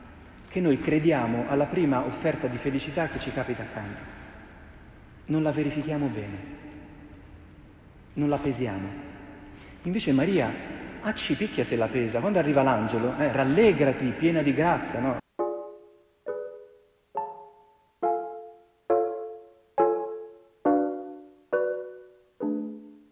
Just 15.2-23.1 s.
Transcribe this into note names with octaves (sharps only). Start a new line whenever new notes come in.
F4 G#4 D5 G#5
G#4 B4 D5
G#4 C#5 F5 A5
F4 A4 F5 G#5
F4 A4 C#5 F5
F4 A4 C#5 G#5
D4 F#4 B4 D5 F5
F#4 B4 D5
A3 D4 G#4 B4